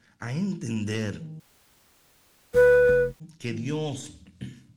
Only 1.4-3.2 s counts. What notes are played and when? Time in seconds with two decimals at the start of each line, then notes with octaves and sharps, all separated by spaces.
2.54 D1 B4
2.89 F1